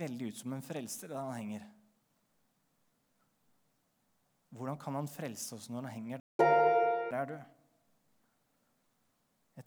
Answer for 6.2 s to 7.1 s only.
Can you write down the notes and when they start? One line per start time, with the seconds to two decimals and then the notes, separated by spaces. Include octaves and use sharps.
6.39 A#4 F5 A#5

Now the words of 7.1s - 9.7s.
der du? Jeg